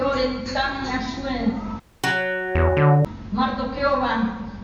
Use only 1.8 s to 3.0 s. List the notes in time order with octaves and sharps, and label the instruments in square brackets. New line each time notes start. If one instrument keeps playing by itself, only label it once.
[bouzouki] F#3
[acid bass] E2
D3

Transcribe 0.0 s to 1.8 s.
oren, clamen y ayuden,